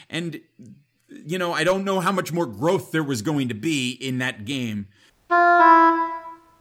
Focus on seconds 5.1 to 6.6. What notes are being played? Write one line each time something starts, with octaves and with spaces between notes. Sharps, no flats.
F4
E4